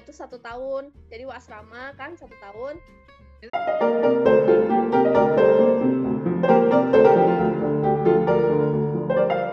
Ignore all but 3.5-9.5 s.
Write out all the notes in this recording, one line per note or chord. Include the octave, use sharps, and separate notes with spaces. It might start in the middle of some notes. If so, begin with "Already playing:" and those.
F5
D#5
A#3 A#4 D5
C3 A#4 D5
D2 A4 C5
G3 F4 A4
A#3 G4
C3 G4 A#4
D#5
D2 A#4 D5
G3 A4 C5
A#3
C3
D2
F3
C5
A#3 G4 A#4
C3 A#4 D5
D2 A4 C5
G4 A#4
F3 G4
F4
D2
D3
D2 G4
G4
F3 F4 A4
D2 A#4 D5
D3
D2
F3
C5
G3 A#4 D5
F5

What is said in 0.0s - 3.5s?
itu satu tahun. Jadi asrama kan satu tahun. Itu